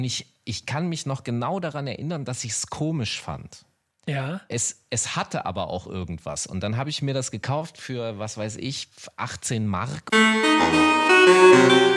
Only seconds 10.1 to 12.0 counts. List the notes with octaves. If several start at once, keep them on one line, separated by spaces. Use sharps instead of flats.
A3
D#4
E2
D#4
F#4
F#3
C3
G4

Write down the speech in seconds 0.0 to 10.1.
ich, ich kann mich noch genau daran erinnern, dass ich's komisch fand. Ja. Es, es hatte aber auch irgendwas. Und dann habe ich mir das gekauft für, was weiß ich, 18 Mark